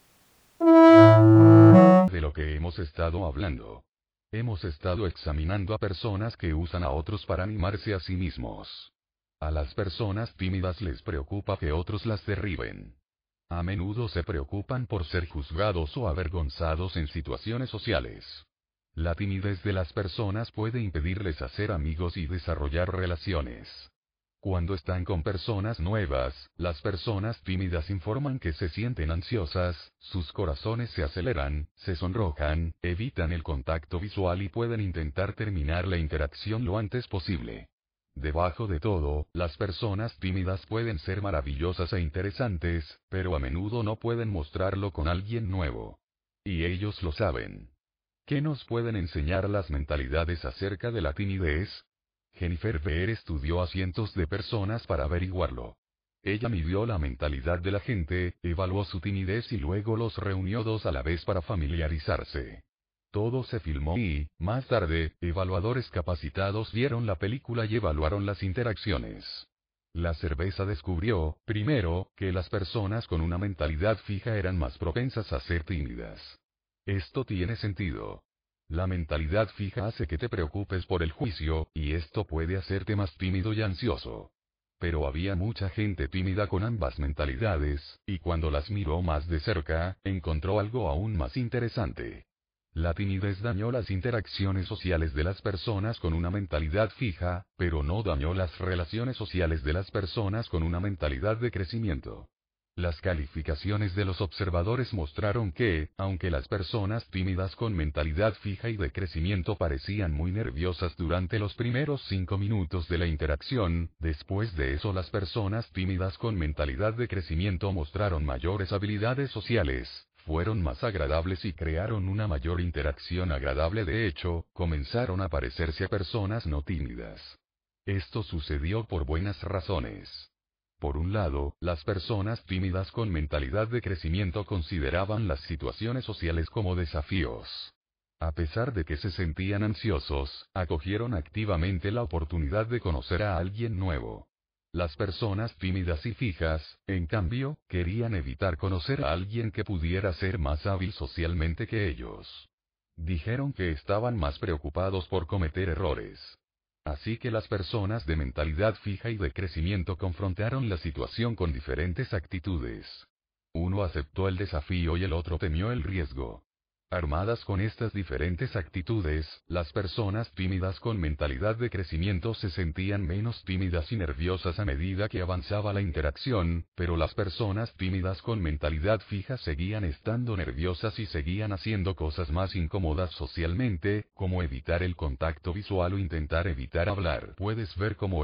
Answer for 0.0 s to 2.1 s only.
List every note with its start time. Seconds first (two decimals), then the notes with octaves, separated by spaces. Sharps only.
0.62 E4
0.92 A2
1.36 E3
1.72 F#3